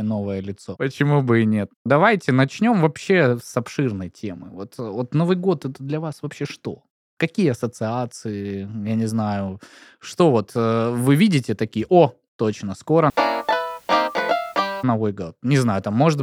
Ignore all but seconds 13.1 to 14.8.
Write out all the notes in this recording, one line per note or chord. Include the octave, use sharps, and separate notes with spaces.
A#3 C#4 D4 E4 A#4
B4 E5 A5
A#3 C4 D#4 G4 F5
F3 A3 B4
E5 F5
G3 G4 G5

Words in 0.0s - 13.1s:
новое лицо. Почему бы и нет? Давайте начнем вообще с обширной темы. Вот, вот Новый год это для вас вообще что? Какие ассоциации, я не знаю, что вот э, вы видите такие, о, точно, скоро